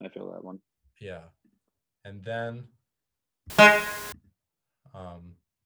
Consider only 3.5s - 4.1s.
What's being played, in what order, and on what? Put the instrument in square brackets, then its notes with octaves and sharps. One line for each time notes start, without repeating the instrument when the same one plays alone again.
[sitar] G#3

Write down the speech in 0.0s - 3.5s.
I feel that one. Yeah. And then